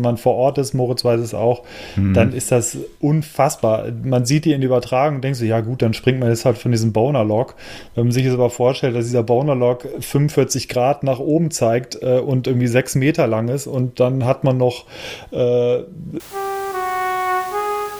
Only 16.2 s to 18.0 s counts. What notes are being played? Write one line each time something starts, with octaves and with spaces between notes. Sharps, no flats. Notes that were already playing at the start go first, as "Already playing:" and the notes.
G4
F#4
G#4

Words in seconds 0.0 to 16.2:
Wenn man vor Ort ist, Moritz weiß es auch, mhm. dann ist das unfassbar. Man sieht die in der Übertragung und denkt so, ja gut, dann springt man jetzt halt von diesem Boner-Log. Wenn man sich jetzt aber vorstellt, dass dieser Boner-Log 45 Grad nach oben zeigt äh, und irgendwie sechs Meter lang ist und dann hat man noch, äh,